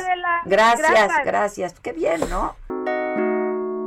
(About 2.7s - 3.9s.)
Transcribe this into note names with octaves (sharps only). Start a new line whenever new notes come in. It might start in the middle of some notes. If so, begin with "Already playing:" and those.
Already playing: C4 D#4 F#4 A4
D#5 F#5
A3 D#4 F#4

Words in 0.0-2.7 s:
Adela. Gracias, Gracias. gracias. Qué bien, ¿no?